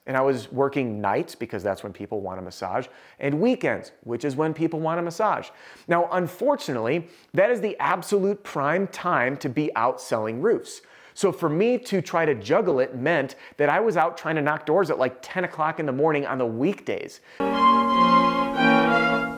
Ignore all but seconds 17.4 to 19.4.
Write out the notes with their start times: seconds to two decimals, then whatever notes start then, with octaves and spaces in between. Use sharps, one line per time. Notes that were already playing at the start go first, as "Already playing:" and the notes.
Already playing: G3 A#3 C#4
17.54 C6
17.88 F3 A#3 C#4 C6
18.56 E3 A#3 C#4 G5
18.90 F5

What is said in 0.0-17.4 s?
And I was working nights because that's when people want a massage, and weekends, which is when people want a massage. Now, unfortunately, that is the absolute prime time to be out selling roofs. So for me to try to juggle it meant that I was out trying to knock doors at like 10 o'clock in the morning on the weekdays.